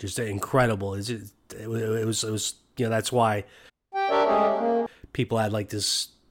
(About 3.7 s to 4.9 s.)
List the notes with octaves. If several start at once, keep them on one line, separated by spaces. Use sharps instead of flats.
G4 G5
D4 G4 A#4 C#5 D5 E5
G#3 A3 C#4 G4 G#4
A#3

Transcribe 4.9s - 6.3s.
people had like this